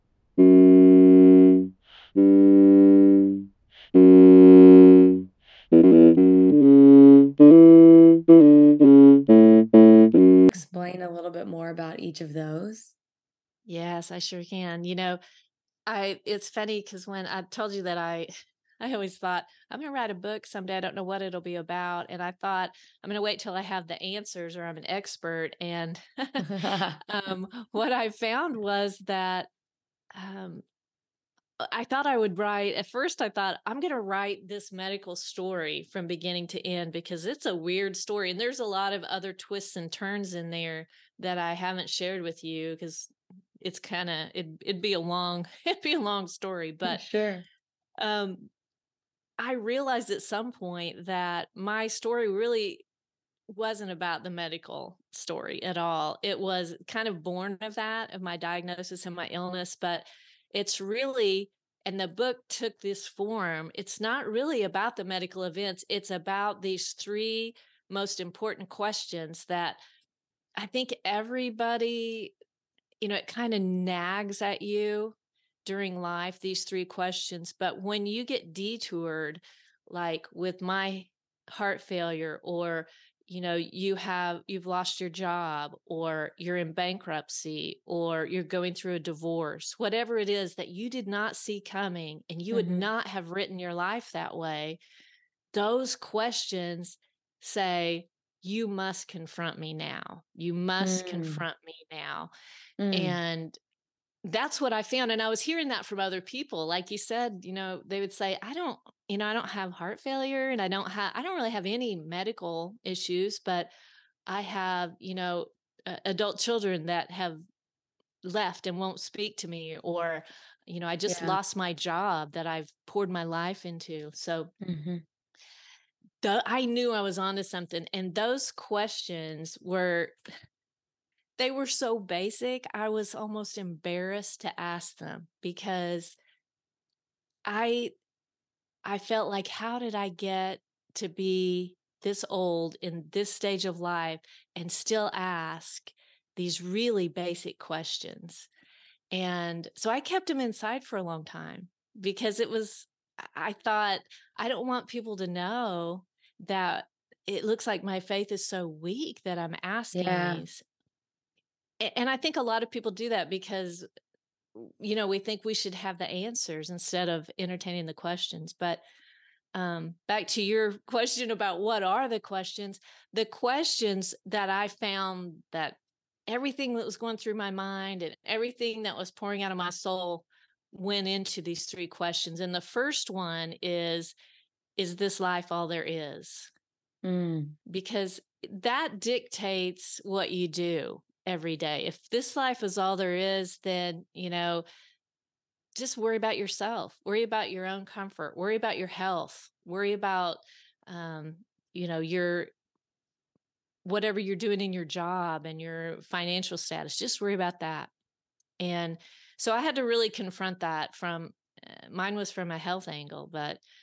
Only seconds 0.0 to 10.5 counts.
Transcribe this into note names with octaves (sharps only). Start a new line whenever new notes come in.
F#2
G2
F#2
E2
F#2
E2
F#2
D3
C#3
D3
E3
E3
D3
D3
C#3
A2
A2
E2
F#2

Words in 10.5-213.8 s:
explain a little bit more about each of those? Yes, I sure can. You know, I it's funny because when I told you that I I always thought I'm going to write a book someday. I don't know what it'll be about, and I thought I'm going to wait till I have the answers or I'm an expert. And um, what I found was that um, I thought I would write. At first, I thought I'm going to write this medical story from beginning to end because it's a weird story, and there's a lot of other twists and turns in there that I haven't shared with you because it's kind of it, it'd be a long it'd be a long story but sure um i realized at some point that my story really wasn't about the medical story at all. It was kind of born of that of my diagnosis and my illness but it's really and the book took this form it's not really about the medical events it's about these three most important questions that I think everybody you know, it kind of nags at you during life, these three questions. But when you get detoured, like with my heart failure, or you know you have you've lost your job or you're in bankruptcy or you're going through a divorce whatever it is that you did not see coming and you mm-hmm. would not have written your life that way those questions say you must confront me now. You must mm. confront me now. Mm. And that's what I found. And I was hearing that from other people. Like you said, you know, they would say, I don't, you know, I don't have heart failure and I don't have, I don't really have any medical issues, but I have, you know, uh, adult children that have left and won't speak to me or you know i just yeah. lost my job that i've poured my life into so mm-hmm the, I knew I was onto something. And those questions were, they were so basic. I was almost embarrassed to ask them because I, I felt like, how did I get to be this old in this stage of life and still ask these really basic questions? And so I kept them inside for a long time because it was, I thought, I don't want people to know that it looks like my faith is so weak that I'm asking yeah. these. And I think a lot of people do that because, you know, we think we should have the answers instead of entertaining the questions. But um, back to your question about what are the questions, the questions that I found that everything that was going through my mind and everything that was pouring out of my soul went into these three questions. And the first one is is this life all there is? Mm. Because that dictates what you do every day. If this life is all there is, then, you know, just worry about yourself, worry about your own comfort, worry about your health, worry about, um, you know, your whatever you're doing in your job and your financial status, just worry about that. And so I had to really confront that from uh, mine was from a health angle, but